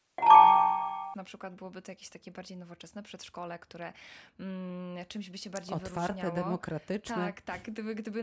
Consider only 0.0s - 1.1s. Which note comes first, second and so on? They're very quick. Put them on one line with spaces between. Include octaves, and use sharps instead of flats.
F#5 A#5 A5 D6 G5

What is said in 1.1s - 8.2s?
na przykład byłoby to jakieś takie bardziej nowoczesne przedszkole, które um, czymś by się bardziej Otwarte, wyróżniało. demokratyczne. Tak, tak. Gdyby, gdyby